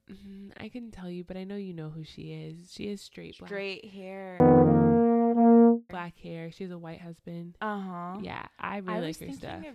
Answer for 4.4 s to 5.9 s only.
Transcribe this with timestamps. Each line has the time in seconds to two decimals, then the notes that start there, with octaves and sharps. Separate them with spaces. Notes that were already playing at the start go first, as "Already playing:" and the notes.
Already playing: F2 D#3 B3
4.65 A#3
5.35 A#3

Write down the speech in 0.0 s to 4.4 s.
Mm, I couldn't tell you, but I know you know who she is. She is straight black, Straight hair.